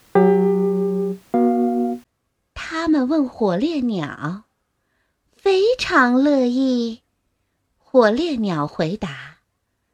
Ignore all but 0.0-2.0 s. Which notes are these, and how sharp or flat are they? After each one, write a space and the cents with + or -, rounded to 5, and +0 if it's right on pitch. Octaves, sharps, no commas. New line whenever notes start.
F#3 +0 G4 +25
B3 -45 F#4 +0 F5 +0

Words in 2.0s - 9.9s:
他们问火烈鸟。非常乐意，火烈鸟回答。